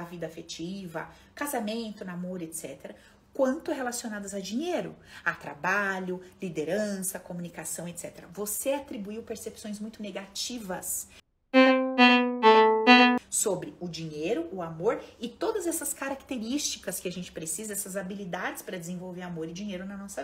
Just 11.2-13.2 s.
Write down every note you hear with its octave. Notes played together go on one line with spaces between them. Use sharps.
C4
B3
A3
B3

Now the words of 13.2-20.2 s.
sobre o dinheiro, o amor e todas essas características que a gente precisa, essas habilidades para desenvolver amor e dinheiro na nossa